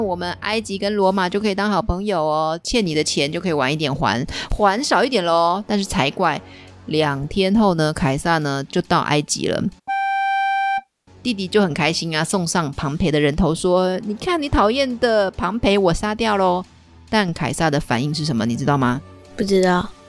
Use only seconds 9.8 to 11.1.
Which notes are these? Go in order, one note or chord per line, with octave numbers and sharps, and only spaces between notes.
G5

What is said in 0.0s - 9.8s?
我们埃及跟罗马就可以当好朋友哦，欠你的钱就可以晚一点还，还少一点喽。但是才怪，两天后呢，凯撒呢就到埃及了，